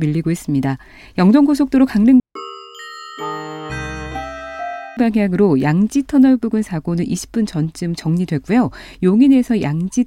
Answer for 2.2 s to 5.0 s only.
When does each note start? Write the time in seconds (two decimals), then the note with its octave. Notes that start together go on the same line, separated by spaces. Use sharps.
2.35 G4 A#4 D#6 E6
2.75 A#6 G7
3.19 D#3 G#4 A5 D#6 G7
3.70 C2 G6 B6 D#7
4.15 C#4 E5 G5
4.59 F5